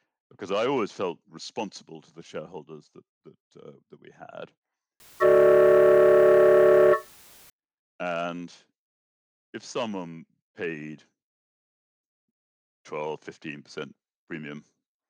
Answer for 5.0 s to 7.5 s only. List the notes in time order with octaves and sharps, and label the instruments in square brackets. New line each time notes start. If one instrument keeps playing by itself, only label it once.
[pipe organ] F#4 A4 D5 D#5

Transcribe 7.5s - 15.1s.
and if someone paid 12, 15% premium.